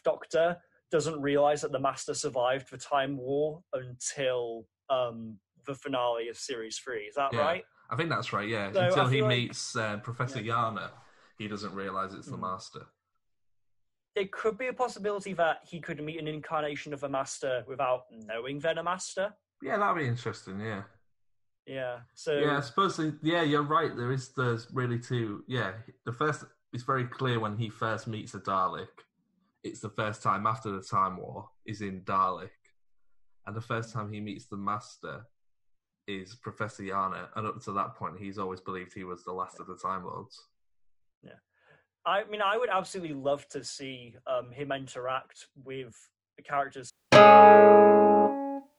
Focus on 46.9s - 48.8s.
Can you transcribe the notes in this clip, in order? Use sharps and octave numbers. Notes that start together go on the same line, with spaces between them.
A2 E3 G#3 C#4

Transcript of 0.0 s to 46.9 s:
Doctor doesn't realize that the Master survived the Time War until um, the finale of series three. Is that Yeah. right? I think that's right. Yeah, So until he like- meets uh, Professor Yana, he doesn't realize it's the Hmm. Master. It could be a possibility that he could meet an incarnation of a Master without knowing then a Master. Yeah, that'd be interesting. Yeah, Yeah. So yeah. I suppose. Yeah, you're right. There is. There's really two. Yeah, the first. It's very clear when he first meets a Dalek. It's the first time after the Time War is in Dalek, and the first time he meets the Master is Professor Yana, and up to that point, he's always believed he was the last of the Time Lords. Yeah, I mean, I would absolutely love to see um, him interact with characters